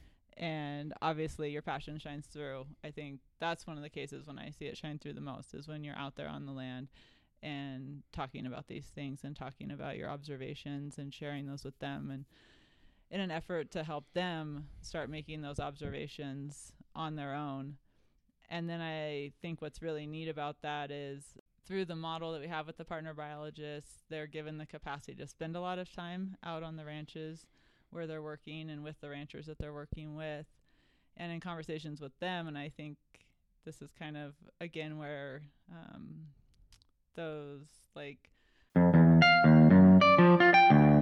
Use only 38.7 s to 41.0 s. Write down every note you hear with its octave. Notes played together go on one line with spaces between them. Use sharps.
F2
E2
F5
D#2
F#2
D5
F3
F4
G5
D2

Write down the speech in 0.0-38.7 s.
and obviously your passion shines through. I think that's one of the cases when I see it shine through the most is when you're out there on the land and talking about these things and talking about your observations and sharing those with them and in an effort to help them start making those observations on their own. And then I think what's really neat about that is through the model that we have with the partner biologists, they're given the capacity to spend a lot of time out on the ranches where they're working and with the ranchers that they're working with and in conversations with them. And i think this is kind of again where um, those like